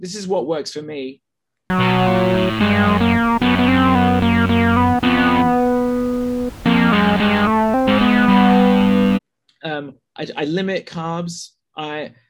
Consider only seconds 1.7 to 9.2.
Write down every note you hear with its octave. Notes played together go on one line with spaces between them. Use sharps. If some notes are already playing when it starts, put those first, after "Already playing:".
Already playing: F#3
B2
A#2
A2
G2 G#3
F#2
A#3
F#2 B3
B3
C4
B3
A#3
A#3
B3
F2 B3
F2 A#3
F#2 G#3
G2 G#3
A3
C4
G#2
B3
G2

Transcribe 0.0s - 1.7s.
this is what works for me.